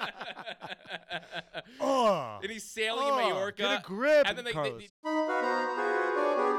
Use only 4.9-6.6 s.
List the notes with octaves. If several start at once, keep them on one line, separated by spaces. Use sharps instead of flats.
D#4 B5
F#4 B4 F5
B3 C5 A#5
F4 F#4 G#4 B4 C5
D4 C#5 D5 G#5
B3 G4 G#4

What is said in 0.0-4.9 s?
And he's sailing Oh, in Majorca. get a grip, and then like, Carlos.